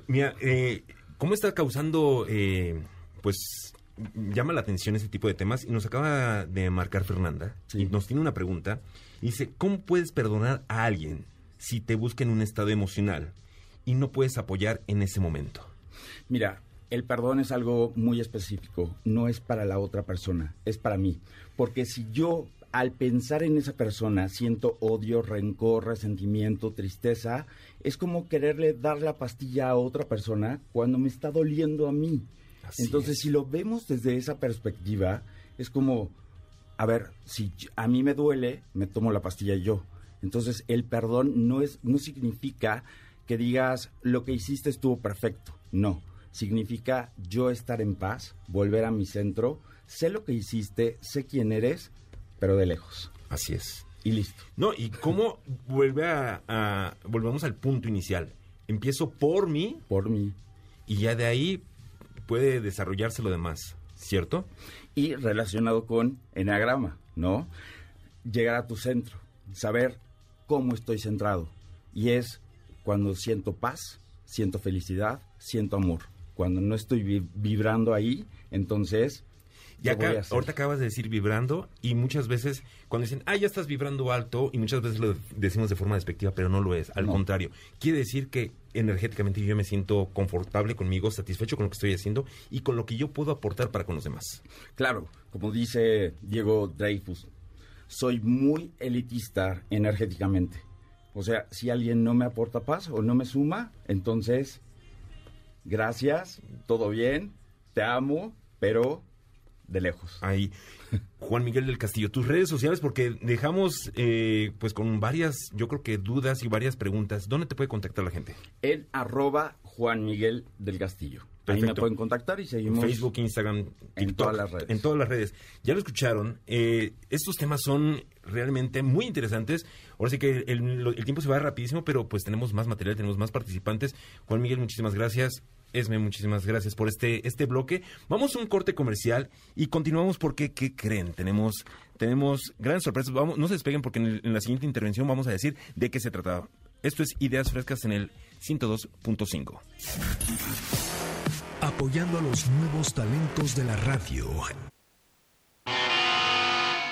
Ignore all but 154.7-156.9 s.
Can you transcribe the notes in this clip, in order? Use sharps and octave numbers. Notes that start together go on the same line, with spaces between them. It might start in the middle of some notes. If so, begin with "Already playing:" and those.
B2 C4
B3 F4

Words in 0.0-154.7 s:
Mira, eh, ¿cómo está causando, eh, pues, llama la atención ese tipo de temas? Y nos acaba de marcar Fernanda y nos tiene una pregunta. Dice, ¿cómo puedes perdonar a alguien si te busca en un estado emocional y no puedes apoyar en ese momento? Mira, el perdón es algo muy específico, no es para la otra persona, es para mí. Porque si yo al pensar en esa persona siento odio, rencor, resentimiento, tristeza, es como quererle dar la pastilla a otra persona cuando me está doliendo a mí. Así Entonces, es. si lo vemos desde esa perspectiva, es como, a ver, si a mí me duele, me tomo la pastilla yo. Entonces, el perdón no es no significa que digas lo que hiciste estuvo perfecto. No, significa yo estar en paz, volver a mi centro, sé lo que hiciste, sé quién eres, pero de lejos. Así es. Y listo. No, y cómo vuelve a, a- volvemos al punto inicial. Empiezo por mí. Por mí. Y ya de ahí puede desarrollarse lo demás, ¿cierto? y relacionado con enagrama, ¿no? Llegar a tu centro, saber cómo estoy centrado. Y es cuando siento paz, siento felicidad, siento amor. Cuando no estoy vi- vibrando ahí, entonces... Y ahorita acabas de decir vibrando y muchas veces cuando dicen, ah, ya estás vibrando alto y muchas veces lo decimos de forma despectiva, pero no lo es. Al No. contrario, quiere decir que energéticamente yo me siento confortable conmigo, satisfecho con lo que estoy haciendo y con lo que yo puedo aportar para con los demás. Claro, como dice Diego Dreyfus, soy muy elitista energéticamente. O sea, si alguien no me aporta paz o no me suma, entonces, gracias, todo bien, te amo, pero de lejos. Ahí, Juan Miguel del Castillo, tus redes sociales, porque dejamos eh, pues con varias, yo creo que dudas y varias preguntas. ¿Dónde te puede contactar la gente? En arroba Juan Miguel del Castillo. Ahí me pueden contactar y seguimos Facebook, Instagram, en todas las redes. En todas las redes. Ya lo escucharon. eh, estos temas son realmente muy interesantes. Ahora sí que el, el tiempo se va rapidísimo, pero pues tenemos más material, tenemos más participantes. Juan Miguel, muchísimas gracias. Esme, muchísimas gracias por este, este bloque. Vamos a un corte comercial y continuamos porque, ¿qué creen? Tenemos, tenemos grandes sorpresas. Vamos, no se despeguen porque en, en la siguiente intervención vamos a decir de qué se trataba. Esto es Ideas Frescas en el 102.5. Apoyando a los nuevos talentos de la radio